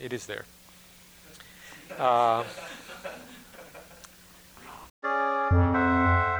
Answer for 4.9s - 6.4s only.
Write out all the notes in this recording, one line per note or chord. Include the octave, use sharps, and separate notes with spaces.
C#4 G#4 D5
F2
C5 E5 F#5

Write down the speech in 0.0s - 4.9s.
it is there. Uh,